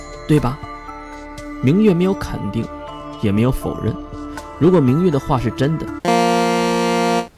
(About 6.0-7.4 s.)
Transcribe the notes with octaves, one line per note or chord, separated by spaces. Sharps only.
F3 A#3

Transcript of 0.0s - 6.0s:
对吧？明月没有肯定，也没有否认。如果明月的话是真的，